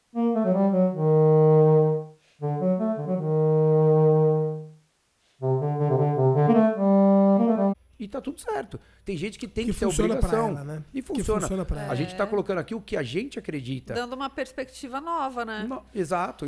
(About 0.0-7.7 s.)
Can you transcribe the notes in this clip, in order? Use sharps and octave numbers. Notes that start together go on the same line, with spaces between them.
A#3
A3
F#3
G3
F#3
D#3
D3
F#3
A3
D3
F#3
D#3
C3
D3
D3
C3
D3
C3
D3
A#3
A3
G3
A#3
A3
G3